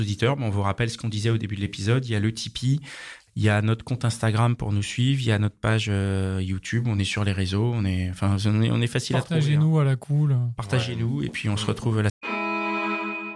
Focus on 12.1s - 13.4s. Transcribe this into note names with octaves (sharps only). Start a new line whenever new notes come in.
G#3 E4 D#7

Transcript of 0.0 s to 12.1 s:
auditeurs. Bon, on vous rappelle ce qu'on disait au début de l'épisode. Il y a le Tipeee, il y a notre compte Instagram pour nous suivre, il y a notre page euh, YouTube. On est sur les réseaux, on est, enfin, on est, on est facile à trouver. hein. Partagez-nous à la cool. Partagez-nous et puis on se retrouve la